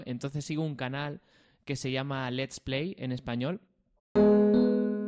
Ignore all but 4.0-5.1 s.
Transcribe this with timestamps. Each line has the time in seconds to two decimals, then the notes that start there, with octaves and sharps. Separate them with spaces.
4.15 G#3 B3
4.54 B3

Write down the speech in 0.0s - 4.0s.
Entonces sigo un canal que se llama Let's Play en español,